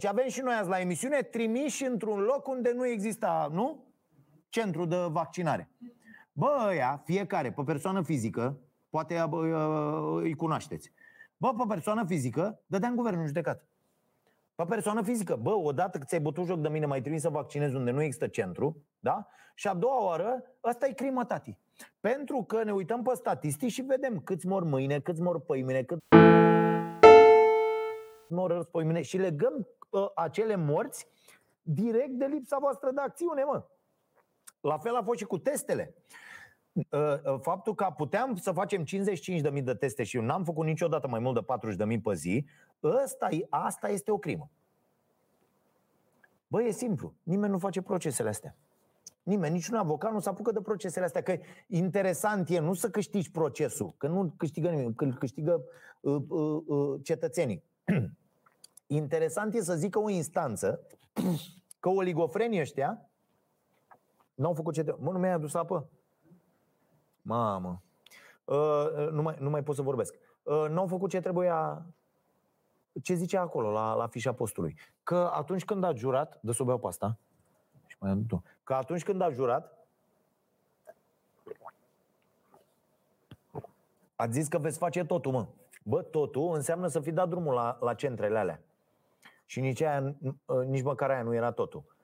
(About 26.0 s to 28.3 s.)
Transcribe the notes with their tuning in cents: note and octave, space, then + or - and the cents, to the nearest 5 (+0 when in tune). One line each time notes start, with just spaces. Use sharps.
E3 +30 A3 +0
A4 +0 F5 +0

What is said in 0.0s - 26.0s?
Avem și noi azi la emisiune trimiși într-un loc unde nu exista, nu? Centru de vaccinare. Bă, ăia, fiecare, pe persoană fizică, poate îi cunoașteți. Bă, pe persoană fizică, dădea în guvernul judecat. Pe persoană fizică, bă, odată că ți-ai bătut joc de mine, mai trebuie să vaccinezi unde nu există centru, da? Și a doua oară, asta e crimă, tati. Pentru că ne uităm pe statistici și vedem câți mor mâine, câți mor păimine, cât